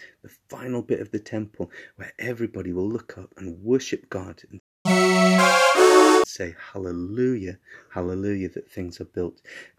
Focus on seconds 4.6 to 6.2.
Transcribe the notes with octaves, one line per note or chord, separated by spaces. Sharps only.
F#3 E5 C#7
C5 C#5 F5 G5 G#5 F6
D#4 F4 F#4 A4 C#5